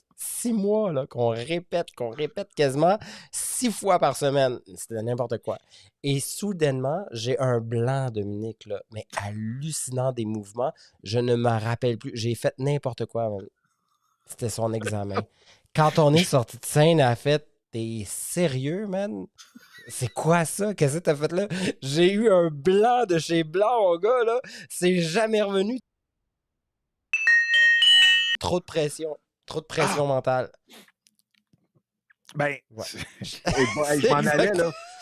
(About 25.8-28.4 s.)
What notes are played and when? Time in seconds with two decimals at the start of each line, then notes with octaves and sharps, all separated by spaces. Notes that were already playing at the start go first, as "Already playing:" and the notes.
27.13 E7
27.27 A#6
27.54 G7
27.82 F#7
28.02 E7